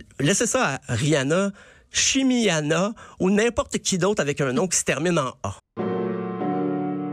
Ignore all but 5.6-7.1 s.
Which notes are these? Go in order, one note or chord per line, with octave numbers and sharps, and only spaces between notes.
A#2 F#3 A3
D3 F#3 A#3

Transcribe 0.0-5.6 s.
laissez ça à Rihanna, Chimiana ou n'importe qui d'autre avec un nom qui se termine en A.